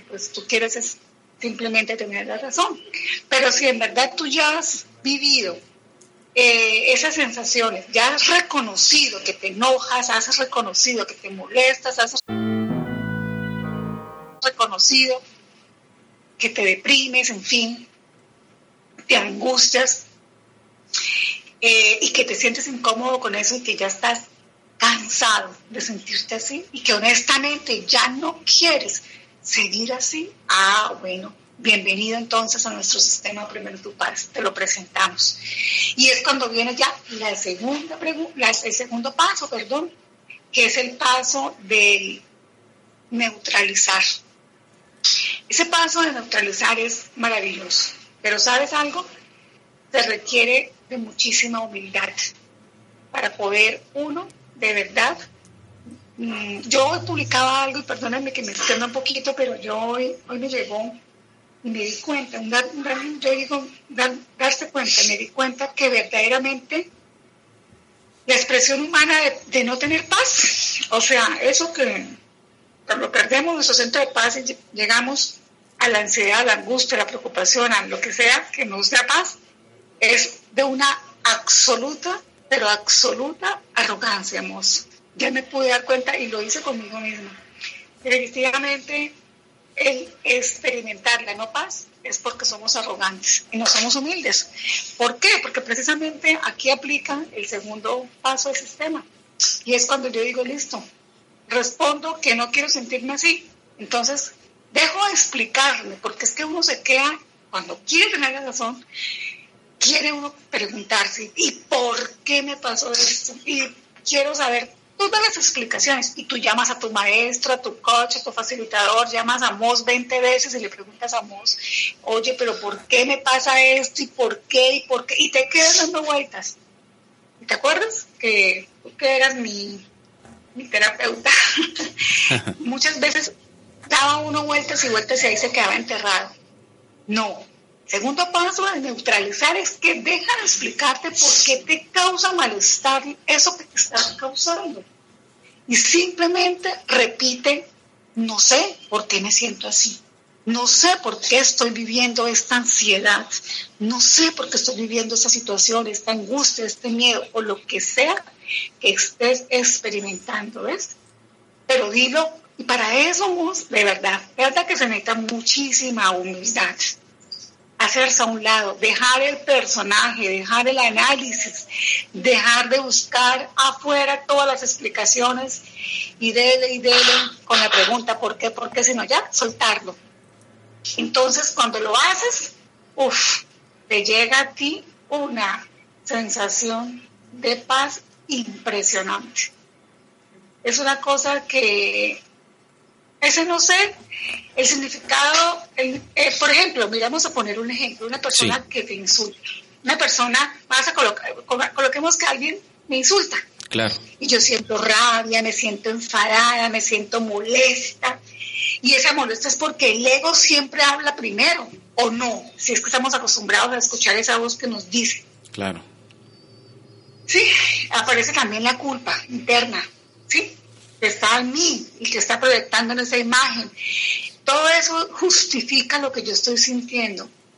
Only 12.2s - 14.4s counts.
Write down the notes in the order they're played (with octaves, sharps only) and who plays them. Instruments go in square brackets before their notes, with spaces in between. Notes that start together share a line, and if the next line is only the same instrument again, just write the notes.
[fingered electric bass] A2 [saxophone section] F4 G4 A4
[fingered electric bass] B1 E3 B3 [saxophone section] B2
[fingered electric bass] A1 [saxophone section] B4
[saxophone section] F2 D#3